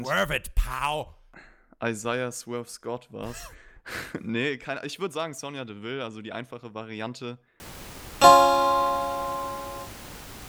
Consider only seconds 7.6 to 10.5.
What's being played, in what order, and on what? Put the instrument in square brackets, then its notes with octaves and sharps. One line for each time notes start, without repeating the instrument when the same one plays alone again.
[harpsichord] C#4 F4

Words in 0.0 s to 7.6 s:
Swerve it, pow! Isaiah Swerve Scott war's. nee, kein, ich würde sagen Sonja Deville, also die einfache Variante,